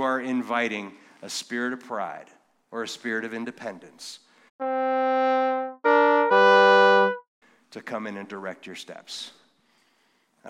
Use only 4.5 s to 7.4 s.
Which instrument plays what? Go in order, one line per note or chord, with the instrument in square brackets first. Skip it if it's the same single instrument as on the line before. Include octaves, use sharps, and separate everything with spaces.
[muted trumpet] C4
[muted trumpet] D4 [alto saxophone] A#4
[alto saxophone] G3 [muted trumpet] B4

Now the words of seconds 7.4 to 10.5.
to come in and direct your steps. I